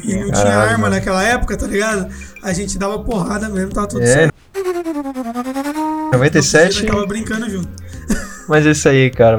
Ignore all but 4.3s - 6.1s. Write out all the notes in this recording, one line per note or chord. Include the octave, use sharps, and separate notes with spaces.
G4
F#4
F4
E4
D4
C#4
C4
A#3
B3
C4
C#4
D4
D#4